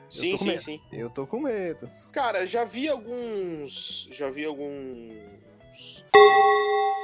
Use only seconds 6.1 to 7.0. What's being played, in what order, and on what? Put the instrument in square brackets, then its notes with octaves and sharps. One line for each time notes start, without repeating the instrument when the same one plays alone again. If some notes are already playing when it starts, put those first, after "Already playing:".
[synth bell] G#4 G5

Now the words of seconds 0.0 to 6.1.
Sim, sim, medo. sim. Eu tô com medo. Cara, já vi alguns. Já vi alguns.